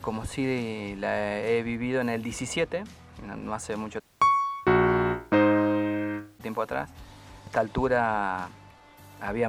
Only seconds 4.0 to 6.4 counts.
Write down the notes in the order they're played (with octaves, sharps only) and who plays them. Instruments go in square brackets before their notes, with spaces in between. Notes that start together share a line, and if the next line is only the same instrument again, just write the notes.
[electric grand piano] C#6
A#1 F#4
G#2 D#4 C5 D#5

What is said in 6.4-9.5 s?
tiempo atrás. A esta altura había